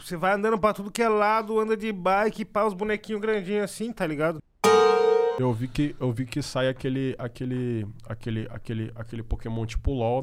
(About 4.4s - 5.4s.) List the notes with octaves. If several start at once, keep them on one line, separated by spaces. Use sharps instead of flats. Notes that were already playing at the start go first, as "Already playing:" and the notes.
A4 A#4 C5 F#5 G#5